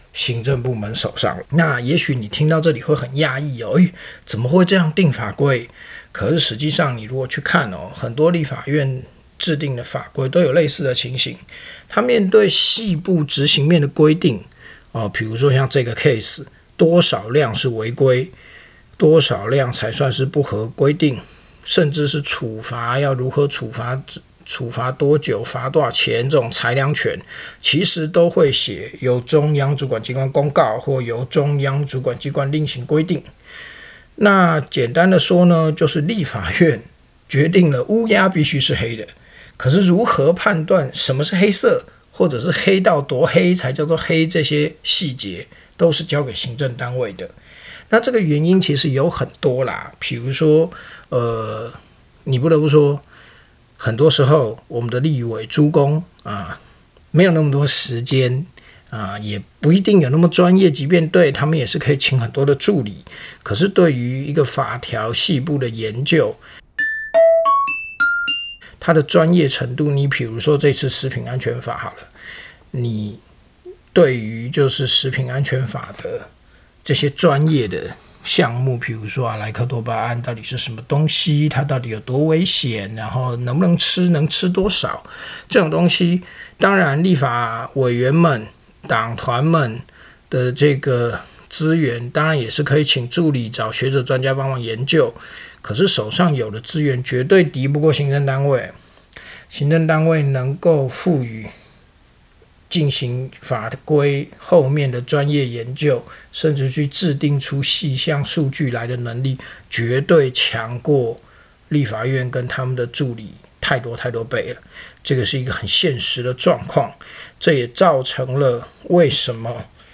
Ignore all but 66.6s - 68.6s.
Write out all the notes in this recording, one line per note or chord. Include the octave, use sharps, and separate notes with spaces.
A6
E5
C#6
E7
F6
F7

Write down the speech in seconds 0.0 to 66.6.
行政部门手上了。那也许你听到这里会很讶异哦，诶，怎么会这样定法规？可是实际上，你如果去看哦，很多立法院。制定的法规都有类似的情形，他面对细部执行面的规定 哦，比如说像这个 case，多少量是违规，多少量才算是不合规定，甚至是处罚要如何处罚，处罚多久，罚多少钱，这种裁量权，其实都会写由中央主管机关公告或由中央主管机关另行规定。那简单的说呢，就是立法院决定了乌鸦必须是黑的。可是如何判断什么是黑色，或者是黑到多黑才叫做黑？这些细节都是交给行政单位的。那这个原因其实有很多啦，比如说，呃，你不得不说，很多时候我们的立委诸公啊，没有那么多时间啊，也不一定有那么专业。即便对他们也是可以请很多的助理，可是对于一个法条细部的研究。